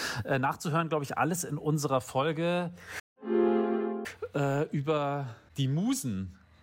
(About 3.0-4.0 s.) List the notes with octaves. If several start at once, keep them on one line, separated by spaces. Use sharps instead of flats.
A3 C4 F4 G4 G#4